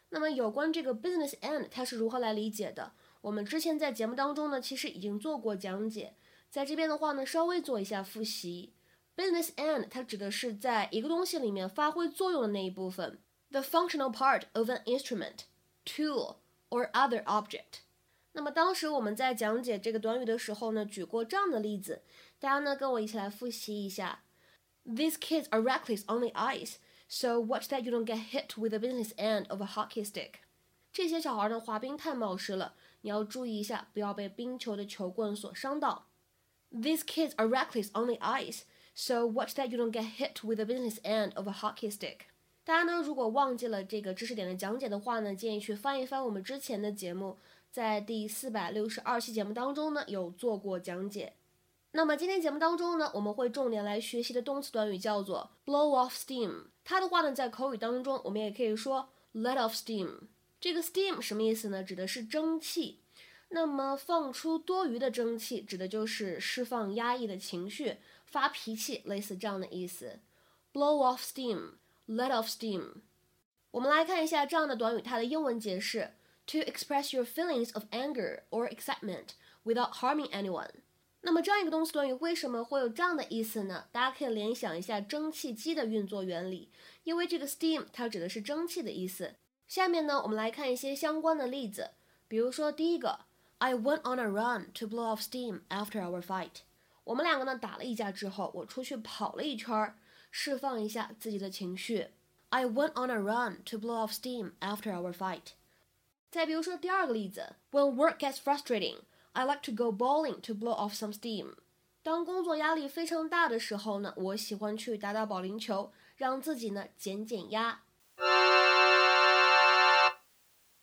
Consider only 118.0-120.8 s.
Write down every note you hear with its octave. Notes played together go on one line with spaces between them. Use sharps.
F#4 C5 D5 A5 E6 F6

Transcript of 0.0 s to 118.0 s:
那么有关这个 business end，它是如何来理解的？我们之前在节目当中呢，其实已经做过讲解，在这边的话呢，稍微做一下复习。Business end 它指的是在一个东西里面发挥作用的那一部分，the functional part of an instrument, tool or other object。那么当时我们在讲解这个短语的时候呢，举过这样的例子，大家呢跟我一起来复习一下。These kids are reckless on the ice, so watch that you don't get hit with the business end of a hockey stick. 这些小孩呢滑冰太冒失了，你要注意一下，不要被冰球的球棍所伤到。These kids are reckless on the ice, so watch that you don't get hit with the business end of a hockey stick. 大家呢，如果忘记了这个知识点的讲解的话呢，建议去翻一翻我们之前的节目，在第四百六十二期节目当中呢有做过讲解。那么今天节目当中呢，我们会重点来学习的动词短语叫做 blow off steam。它的话呢，在口语当中，我们也可以说 let off steam。这个 steam 什么意思呢？指的是蒸汽。那么放出多余的蒸汽，指的就是释放压抑的情绪、发脾气，类似这样的意思。blow off steam” steam，let off steam。我们来看一下这样的短语它的英文解释：to express your feelings of anger or excitement without harming anyone。那么这样一个动词短语为什么会有这样的意思呢？大家可以联想一下蒸汽机的运作原理，因为这个 steam 它指的是蒸汽的意思。下面呢，我们来看一些相关的例子，比如说第一个，I went on a run to blow off steam after our fight。我们两个呢打了一架之后，我出去跑了一圈儿，释放一下自己的情绪。I went on a run to blow off steam after our fight。再比如说第二个例子，When work gets frustrating。I like to go bowling to blow off some steam。当工作压力非常大的时候呢，我喜欢去打打保龄球，让自己呢减减压。